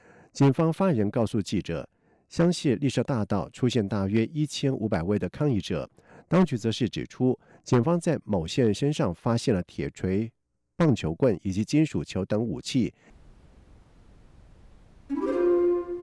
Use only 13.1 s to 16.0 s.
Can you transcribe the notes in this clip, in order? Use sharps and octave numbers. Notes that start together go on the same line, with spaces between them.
C#4
E4
G4
C5
F4